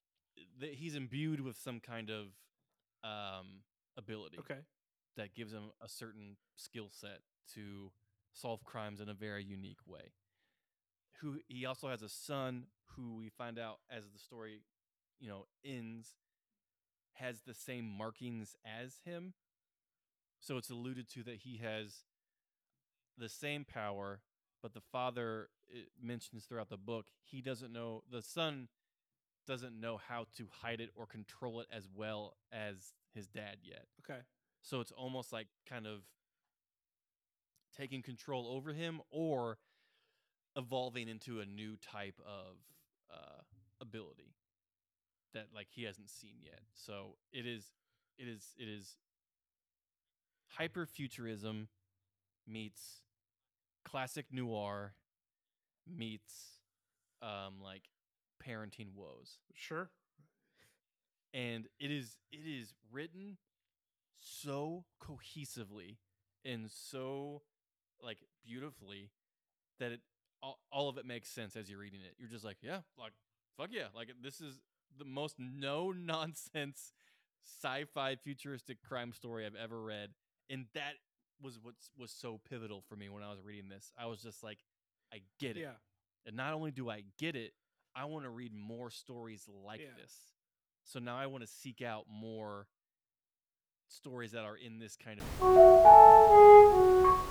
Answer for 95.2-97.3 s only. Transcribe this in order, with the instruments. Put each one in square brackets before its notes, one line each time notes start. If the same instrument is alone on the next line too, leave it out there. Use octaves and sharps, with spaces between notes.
[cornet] F#4 [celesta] C#6
[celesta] E5
F#5
[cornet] A4 [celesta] G#5
[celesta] A5
[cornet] G#4
F#4
[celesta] C#6